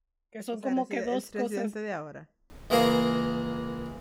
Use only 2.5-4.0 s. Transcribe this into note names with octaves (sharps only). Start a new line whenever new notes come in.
C#2 E3 A#3 G#4 A#4 F5